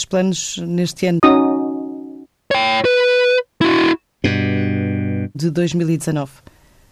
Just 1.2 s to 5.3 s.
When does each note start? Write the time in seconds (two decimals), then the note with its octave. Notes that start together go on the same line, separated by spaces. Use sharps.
1.23 C#4 D#4 F#4 D#6
2.51 C#5 G5
2.85 B4
3.61 E4 F#4
4.24 G2 B2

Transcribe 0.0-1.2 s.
planos neste ano